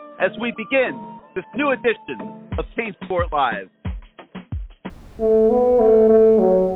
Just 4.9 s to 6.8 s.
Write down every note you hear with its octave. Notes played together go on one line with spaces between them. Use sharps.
A3
B3
A3
A3
F#3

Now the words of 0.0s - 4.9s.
as we begin this new edition of Kane Sport Live.